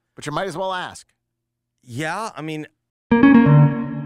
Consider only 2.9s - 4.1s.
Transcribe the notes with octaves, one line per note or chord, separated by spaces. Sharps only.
A#3
C#4
A#3
D3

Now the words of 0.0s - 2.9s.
But you might as well ask. Yeah, I mean,